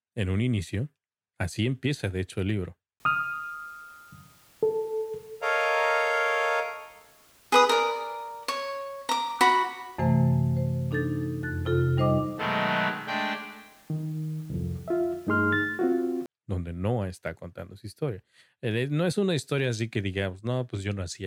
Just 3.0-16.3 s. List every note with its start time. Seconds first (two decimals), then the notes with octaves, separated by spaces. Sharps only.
3.05 D#6 F6
4.63 A4
5.42 A4 A#4 C#5 D#5 F5 A#5
7.52 G#4 B4 D#6
7.69 A#4 D5
8.48 C#5
9.09 A#5 D6
9.41 F#4 B5
9.98 F#2 C3 E3 A3 C5 G#5
10.57 C5
10.91 D4 D#4 A4 G6 A6
11.43 F2 F#6 A6
11.65 C3 F4 A4
11.97 G3 D#4 C5 D#5 D6
12.38 B2 D#3 F#3 G#3 A3
13.07 G#3 A3 D4 G5
13.90 D#3
14.50 C2 F2
14.88 F4 E5
15.27 G2 A3 D#4 G#4 C6 F6
15.52 A6
15.79 C4 F4 F#4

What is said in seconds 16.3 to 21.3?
donde Noah está contando su historia. Eh, No es una historia así que digamos, no, pues yo nací